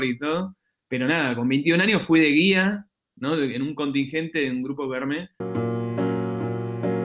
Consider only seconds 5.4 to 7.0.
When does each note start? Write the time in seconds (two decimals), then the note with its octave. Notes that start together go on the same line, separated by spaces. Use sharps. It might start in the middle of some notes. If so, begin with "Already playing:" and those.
Already playing: A#2 F#3 A#3 C#4
5.55 A#2
5.97 F#3 A#3 C#4
6.40 A#2
6.83 F#3 A#3 C#4